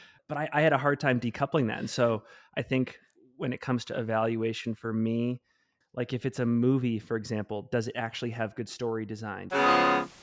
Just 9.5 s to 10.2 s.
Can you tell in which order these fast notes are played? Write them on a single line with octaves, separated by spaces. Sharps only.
F#3 C#3 B3 G#3 F3